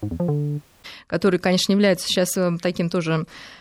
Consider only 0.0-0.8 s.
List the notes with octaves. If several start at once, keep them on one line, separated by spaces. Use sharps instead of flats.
G#2
E2
F3
D3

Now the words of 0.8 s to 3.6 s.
которые, конечно, являются сейчас э, таким тоже а,